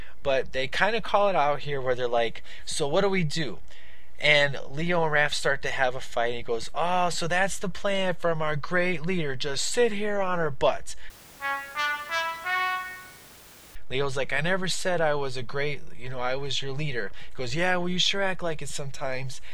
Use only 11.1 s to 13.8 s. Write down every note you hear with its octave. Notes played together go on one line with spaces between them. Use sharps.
C#4
D4
E4
F#4